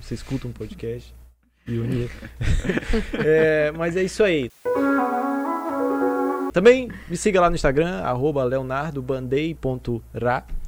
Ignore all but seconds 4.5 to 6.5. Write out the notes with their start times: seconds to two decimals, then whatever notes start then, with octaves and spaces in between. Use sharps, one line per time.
4.65 B4
4.75 C#4 G#4 C#5
4.98 B3
5.10 B3
5.22 C#4
5.46 E4
5.64 E4
5.70 C#4 C#5
5.80 B4
5.90 G#4
6.01 F#4 B4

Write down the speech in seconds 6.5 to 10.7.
Também me siga lá no Instagram, arroba leonardobandei.ra.